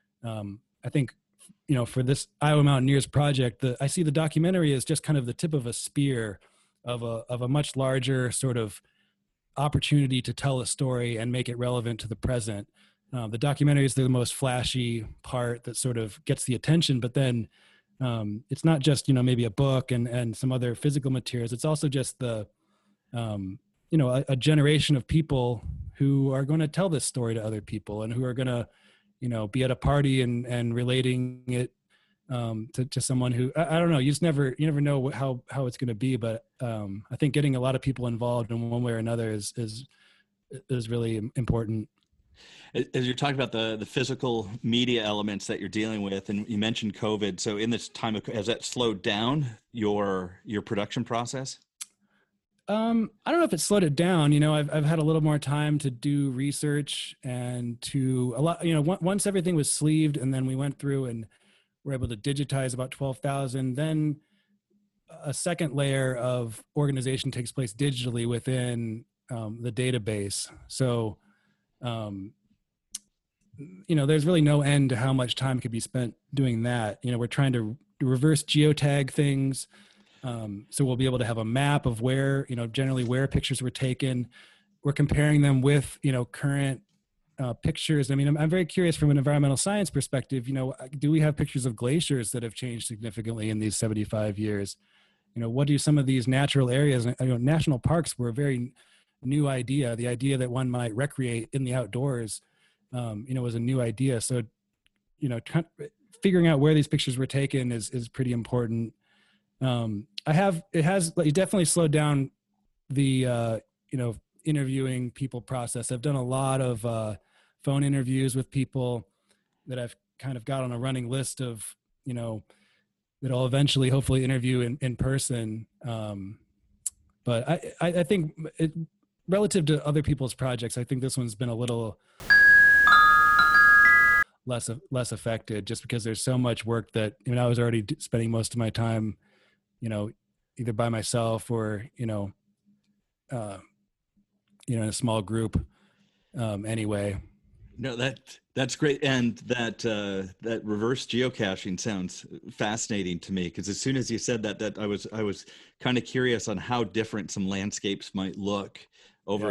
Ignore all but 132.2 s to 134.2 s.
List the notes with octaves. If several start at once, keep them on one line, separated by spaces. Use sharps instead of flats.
G#6
D#6
F6
F6
G#6
B6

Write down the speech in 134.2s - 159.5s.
less less affected just because there's so much work that I mean I was already spending most of my time, you know, either by myself or you know uh, you know in a small group um, anyway. No that that's great. And that uh, that reverse geocaching sounds fascinating to me because as soon as you said that that i was i was kind of curious on how different some landscapes might look over yeah.